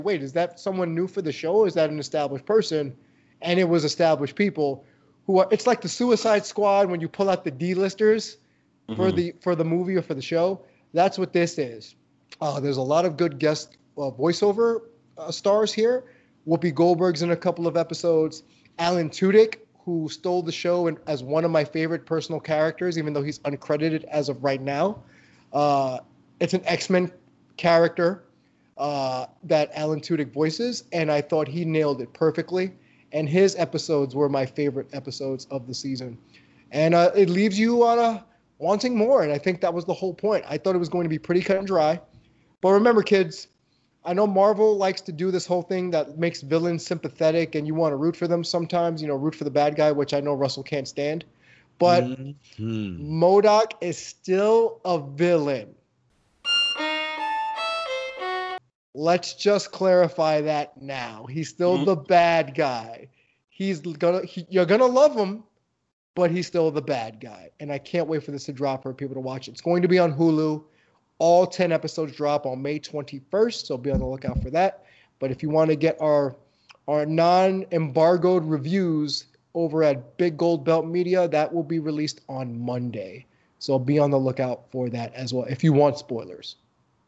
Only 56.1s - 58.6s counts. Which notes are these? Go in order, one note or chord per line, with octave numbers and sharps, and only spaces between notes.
F6
D#4
A5
E5
C5
F#4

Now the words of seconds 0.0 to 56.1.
wait, is that someone new for the show, is that an established person? And it was established people who are. It's like the Suicide Squad when you pull out the D-listers for Mhm. the for the movie or for the show. That's what this is. Uh, there's a lot of good guest uh, voiceover uh, stars here. Whoopi Goldberg's in a couple of episodes. Alan Tudyk, who stole the show and as one of my favorite personal characters, even though he's uncredited as of right now. Uh, it's an X Men character. uh, that Alan Tudyk voices, and I thought he nailed it perfectly. And his episodes were my favorite episodes of the season, and uh, it leaves you on a wanting more. And I think that was the whole point. I thought it was going to be pretty cut and dry, but remember, kids, I know Marvel likes to do this whole thing that makes villains sympathetic, and you want to root for them sometimes. You know, root for the bad guy, which I know Russell can't stand. But Mhm. MODOK is still a villain.